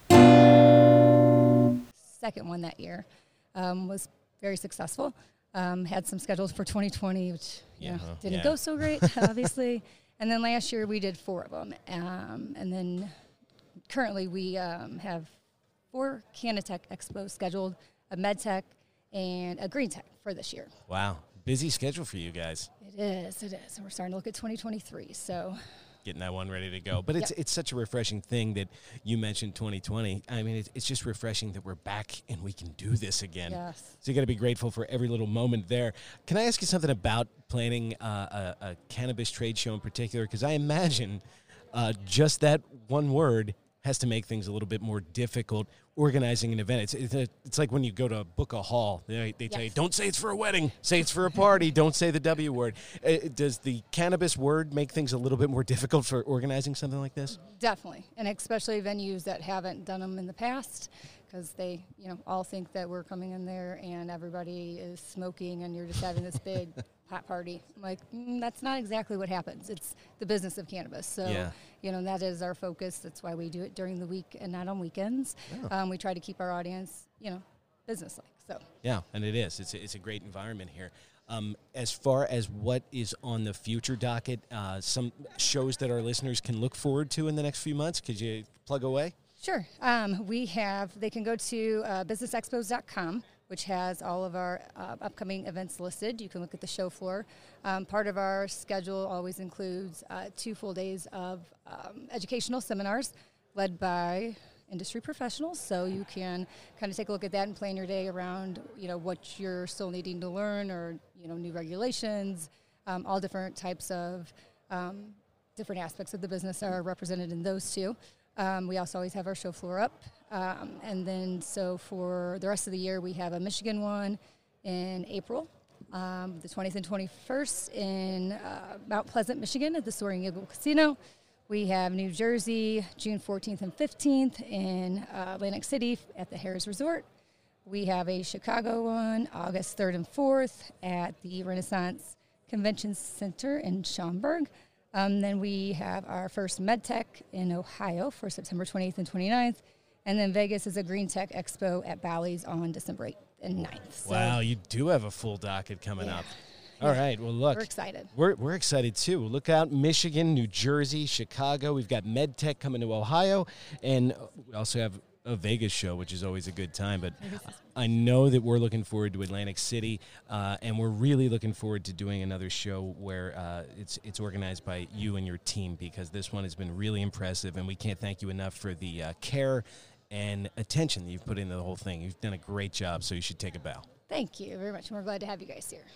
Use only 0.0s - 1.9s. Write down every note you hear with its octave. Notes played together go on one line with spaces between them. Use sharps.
B2 D4 F4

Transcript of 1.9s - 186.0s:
second one that year. Um, was very successful. Um, had some schedules for 2020, which you know, didn't Yeah. go so great, obviously. and then last year we did four of them, um, and then currently we um, have four Canatech expos scheduled, a MedTech and a Green Tech for this year. Wow, busy schedule for you guys. It is, it is. And we're starting to look at 2023. So, getting that one ready to go. But it's Yep. it's such a refreshing thing that you mentioned 2020. I mean, it's, it's just refreshing that we're back and we can do this again. yes. So you got to be grateful for every little moment there. Can I ask you something about planning uh, a, a cannabis trade show in particular? Because I imagine uh, just that one word has to make things a little bit more difficult organizing an event. It's it's, a, it's like when you go to book a hall, they, they tell you don't say it's for a wedding, say it's for a party, don't say the W word. Uh, does the cannabis word make things a little bit more difficult for organizing something like this? Definitely. And especially venues that haven't done them in the past because they, you know, all think that we're coming in there and everybody is smoking and you're just having this big hot party. I'm like, mm, that's not exactly what happens. It's the business of cannabis. So, Yeah. you know, that is our focus. That's why we do it during the week and not on weekends. Um, we try to keep our audience, you know, business like. So, Yeah, and it is. It's a, it's a great environment here. Um, as far as what is on the future docket, uh, some shows that our listeners can look forward to in the next few months. Could you plug away? Sure. Um, we have, they can go to uh, businessexpos.com, which has all of our uh, upcoming events listed. You can look at the show floor. Um, part of our schedule always includes uh, two full days of um, educational seminars led by industry professionals. So you can kind of take a look at that and plan your day around, you know, what you're still needing to learn or, you know, new regulations, um, all different types of um, different aspects of the business are represented in those two. Um, we also always have our show floor up. Um, and then, so for the rest of the year, we have a Michigan one in April, um, the 20th and 21st in uh, Mount Pleasant, Michigan at the Soaring Eagle Casino. We have New Jersey, June 14th and 15th in uh, Atlantic City at the Harrah's Resort. We have a Chicago one, August 3rd and 4th at the Renaissance Convention Center in Schaumburg. Um, then we have our first MedTech in Ohio for September 28th and 29th. And then Vegas is a Green Tech Expo at Bally's on December 8th and 9th. So wow, you do have a full docket coming Yeah. up. All right. Well, look. we're excited. We're, we're excited too. Look out, Michigan, New Jersey, Chicago. We've got MedTech coming to Ohio, and we also have a Vegas show, which is always a good time. But I know that we're looking forward to Atlantic City, uh, and we're really looking forward to doing another show where uh, it's it's organized by you and your team because this one has been really impressive, and we can't thank you enough for the uh, care and attention that you've put into the whole thing. You've done a great job, so you should take a bow. Thank you very much. And we're glad to have you guys here.